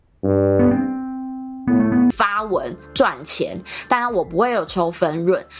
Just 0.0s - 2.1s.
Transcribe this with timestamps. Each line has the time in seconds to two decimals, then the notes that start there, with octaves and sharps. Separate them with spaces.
0.24 G2
0.59 B3
0.71 C4
1.68 A2 B3
1.80 A3
1.92 B3